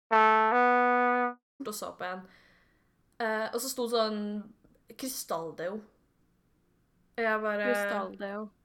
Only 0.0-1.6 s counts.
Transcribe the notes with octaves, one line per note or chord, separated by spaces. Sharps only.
A3
B3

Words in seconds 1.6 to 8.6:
bort og så på en. Eh, og så sto det sånn krystalldeo. Og jeg bare Krystalldeo.